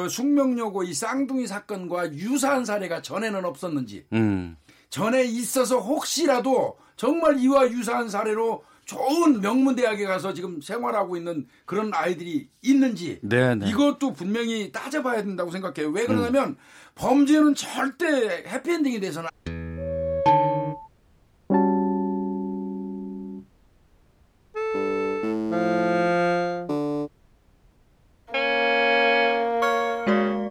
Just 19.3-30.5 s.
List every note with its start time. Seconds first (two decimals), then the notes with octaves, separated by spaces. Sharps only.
19.46 E2
19.79 C#5
20.26 D3 D#3 A5
21.50 G3 C#4 F#4 A5
24.56 A4
24.74 G2
25.23 A2
25.51 F3
26.69 D3
28.34 A#3 C#4
29.62 C#5 C#6 F6 C#7
30.07 C#3 G#3 F#4 D5